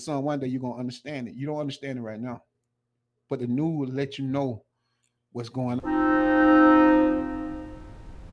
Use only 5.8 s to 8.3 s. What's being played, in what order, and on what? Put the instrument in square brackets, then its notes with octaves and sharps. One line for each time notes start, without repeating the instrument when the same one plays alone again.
[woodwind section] F3 C4 D#4